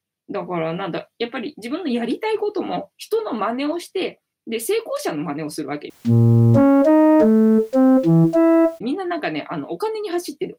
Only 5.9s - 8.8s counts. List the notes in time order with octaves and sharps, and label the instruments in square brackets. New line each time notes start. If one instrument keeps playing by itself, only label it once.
[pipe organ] A#2
C#4
D#4
A3
C4
E3
E4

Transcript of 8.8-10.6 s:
みんななんかね、あの、お金に走ってる。